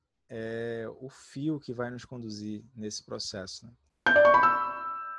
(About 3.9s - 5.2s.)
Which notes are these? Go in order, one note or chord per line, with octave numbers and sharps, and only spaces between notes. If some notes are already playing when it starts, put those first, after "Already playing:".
G6
D5
C#6
B5
E6